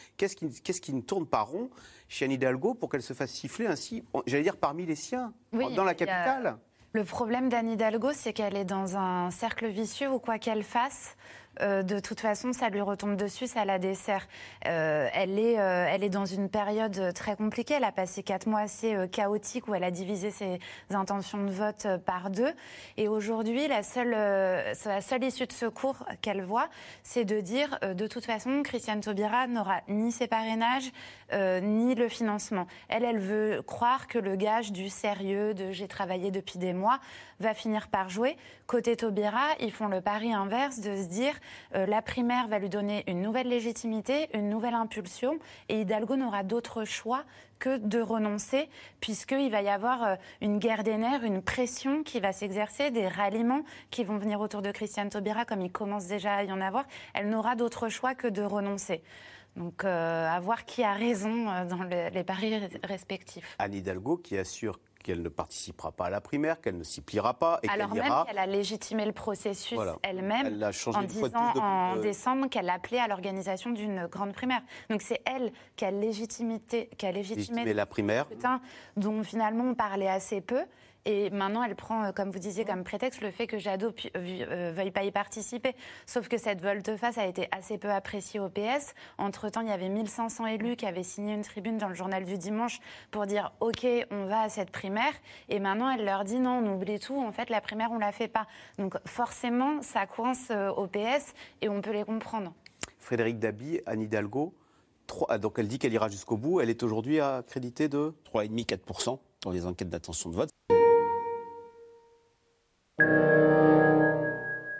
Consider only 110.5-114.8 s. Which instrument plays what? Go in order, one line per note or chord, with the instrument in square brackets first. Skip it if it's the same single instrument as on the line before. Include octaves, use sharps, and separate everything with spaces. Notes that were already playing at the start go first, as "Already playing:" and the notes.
[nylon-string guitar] A#4
[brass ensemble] B1 D3 D5 [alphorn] D#3 [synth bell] G#6